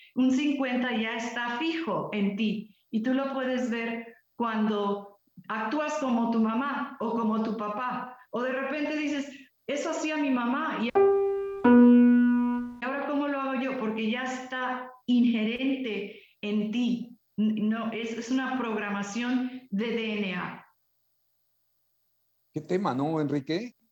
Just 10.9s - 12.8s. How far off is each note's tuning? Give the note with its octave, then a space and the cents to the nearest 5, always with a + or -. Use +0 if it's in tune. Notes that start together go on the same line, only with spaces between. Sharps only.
G4 +15
B3 -30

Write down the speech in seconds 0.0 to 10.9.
Un 50 ya está fijo en ti y tú lo puedes ver cuando actúas como tu mamá o como tu papá o de repente dices, eso hacía mi mamá y